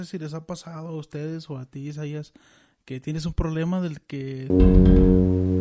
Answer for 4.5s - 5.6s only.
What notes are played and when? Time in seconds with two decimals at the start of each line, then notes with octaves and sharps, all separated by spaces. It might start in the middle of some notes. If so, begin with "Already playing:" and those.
Already playing: F#2
4.60 F#3
4.74 F#3
4.85 G3
4.96 F#3